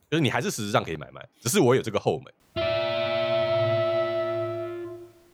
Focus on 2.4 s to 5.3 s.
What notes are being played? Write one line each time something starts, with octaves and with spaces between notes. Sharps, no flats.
F4 D5 E5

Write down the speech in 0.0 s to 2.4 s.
就是你还是实质上可以买卖，只是我有这个后门。